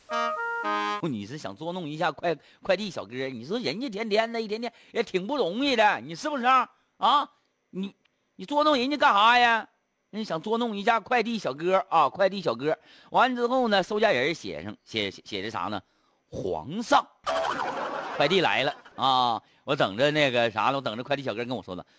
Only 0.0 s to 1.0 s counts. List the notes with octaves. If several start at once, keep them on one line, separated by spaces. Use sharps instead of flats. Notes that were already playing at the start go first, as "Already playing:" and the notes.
A#3 D#5
A#4
G#3 D#4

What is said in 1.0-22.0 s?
你是想捉弄一下快快递小哥？你说人家天天的一天天也挺不容易的，你是不是啊？你你捉弄人家干啥呀？你想捉弄一下快递小哥啊？快递小哥完了之后呢，收件人写上写写的啥呢？皇上，快递来了啊！我等着那个啥了，我等着快递小哥跟我说呢。